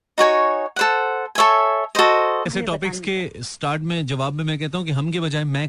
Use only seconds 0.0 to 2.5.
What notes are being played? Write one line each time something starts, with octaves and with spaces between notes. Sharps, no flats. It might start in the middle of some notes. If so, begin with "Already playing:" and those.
D#4 F#4 C#5 G#5
A4 C5 F#5
A4 C#5 E5 G#5
F#4 A4 C5 D#5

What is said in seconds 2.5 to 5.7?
ऐसे टॉपिक्स के स्टार्ट में जवाब में मैं कहता हूँ कि हम के बजाय मैं